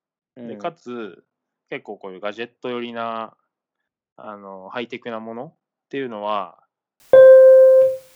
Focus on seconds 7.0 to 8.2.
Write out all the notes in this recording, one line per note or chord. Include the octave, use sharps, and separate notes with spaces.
C5